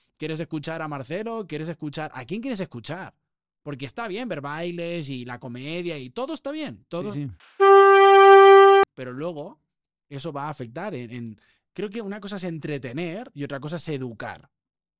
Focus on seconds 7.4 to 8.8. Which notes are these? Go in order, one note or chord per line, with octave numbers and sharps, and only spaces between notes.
G4